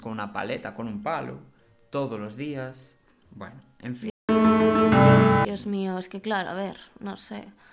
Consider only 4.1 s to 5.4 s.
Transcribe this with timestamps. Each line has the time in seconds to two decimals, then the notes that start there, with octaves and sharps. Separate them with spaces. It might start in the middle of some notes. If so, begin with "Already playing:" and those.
4.29 A3
4.45 A3
4.60 A3
4.75 A3
4.92 C2
5.06 A3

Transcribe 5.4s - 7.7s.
Dios mío, es que claro, a ver, no sé,